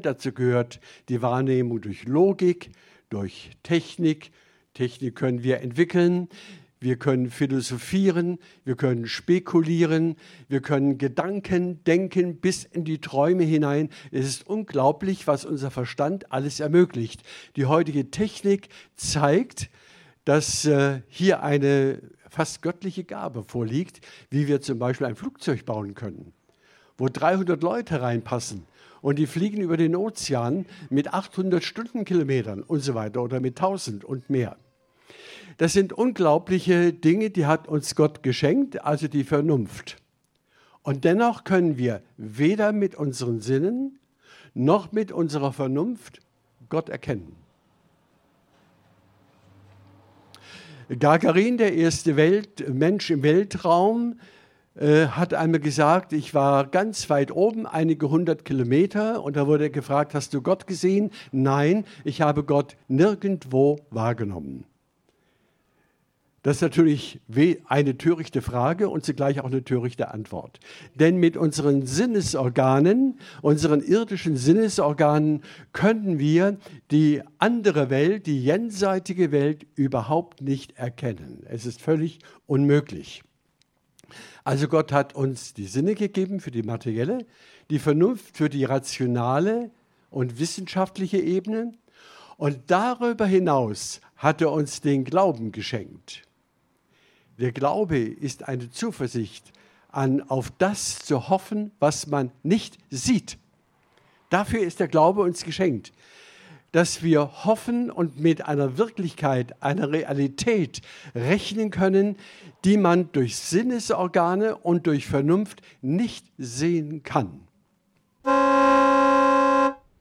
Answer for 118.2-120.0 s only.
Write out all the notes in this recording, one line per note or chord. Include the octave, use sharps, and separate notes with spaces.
C#4 C5